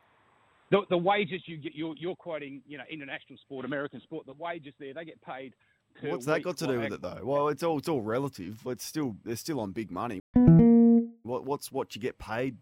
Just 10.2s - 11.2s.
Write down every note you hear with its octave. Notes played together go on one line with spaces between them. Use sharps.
B3
E3
A#3